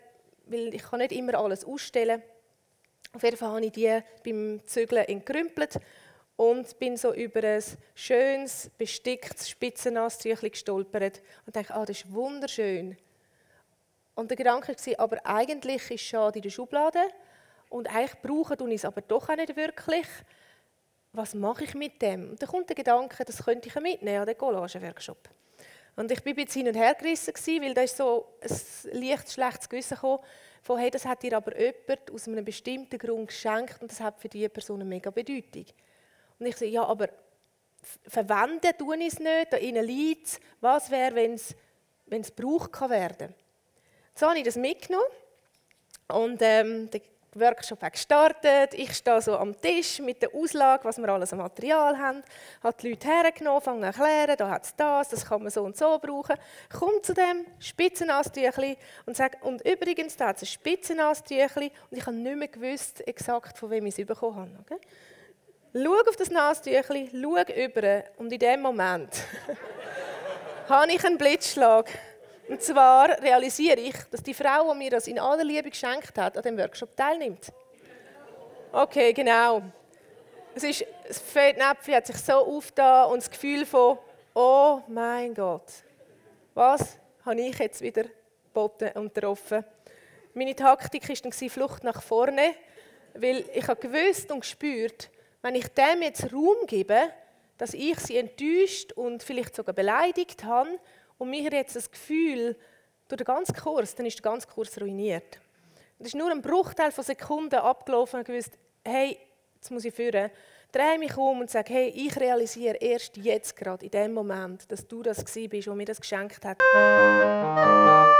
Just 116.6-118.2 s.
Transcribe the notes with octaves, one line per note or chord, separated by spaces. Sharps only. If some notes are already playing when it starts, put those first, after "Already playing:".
Already playing: C5
G#3
G#2
G#3
D#3
D#5
G#2 D5
D#3